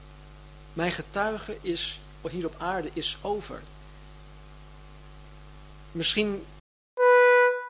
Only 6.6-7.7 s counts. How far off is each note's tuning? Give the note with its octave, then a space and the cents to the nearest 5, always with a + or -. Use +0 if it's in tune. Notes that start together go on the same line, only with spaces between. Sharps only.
B4 -5